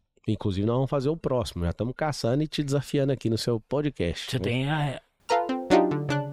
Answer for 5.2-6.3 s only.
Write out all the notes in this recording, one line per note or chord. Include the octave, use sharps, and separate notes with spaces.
F4 A4 B4 A#5 F6
C4
F#3 D4 D#4 F4 G4
D3
C#3 D4 F#6